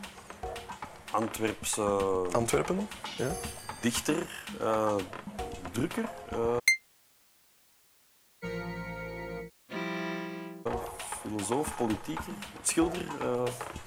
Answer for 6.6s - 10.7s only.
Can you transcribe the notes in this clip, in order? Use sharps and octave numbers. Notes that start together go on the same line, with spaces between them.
C7
A1 F3 A#4 B6 C#7
F3 G3 E4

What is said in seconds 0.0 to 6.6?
Antwerpse... Antwerpen, ja. Dichter, drukker,